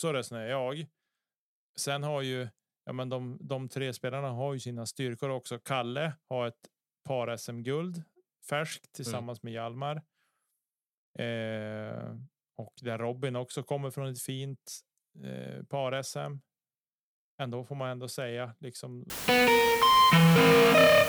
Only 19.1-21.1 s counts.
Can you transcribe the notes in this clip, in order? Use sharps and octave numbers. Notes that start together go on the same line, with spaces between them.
B3
A#4
C6
E3
C4 A#4
D5 D#5